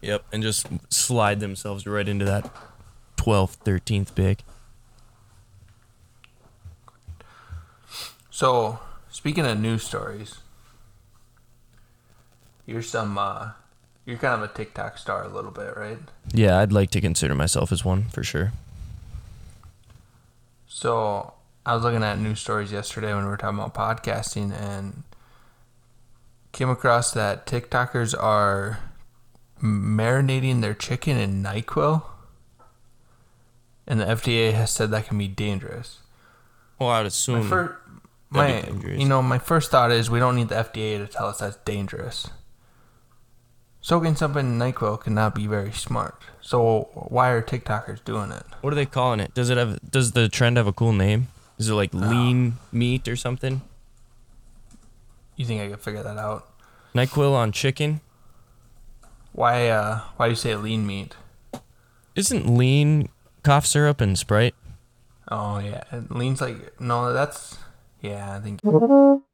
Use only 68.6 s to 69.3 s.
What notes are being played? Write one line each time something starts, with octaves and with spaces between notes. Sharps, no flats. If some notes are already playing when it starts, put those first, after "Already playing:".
G#3
D#3
A#3
C#4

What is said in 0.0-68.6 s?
Yep, and just slide themselves right into that 12th, 13th pick. So, speaking of news stories, you're some uh you're kind of a TikTok star a little bit, right? Yeah, I'd like to consider myself as one for sure. So, I was looking at news stories yesterday when we were talking about podcasting and came across that TikTokers are marinating their chicken in NyQuil. And the FDA has said that can be dangerous. Well, I'd My, assume. fir- Hmm. my you know, my first thought is we don't need the FDA to tell us that's dangerous. Soaking something in NyQuil cannot be very smart. So why are TikTokers doing it? what are they calling it? Does it have? Does the trend have a cool name? Is it like lean meat or something? You think I could figure that out? Nyquil on chicken. Why uh why do you say lean meat? Isn't lean cough syrup and Sprite? Oh yeah, leans like no, that's yeah, I think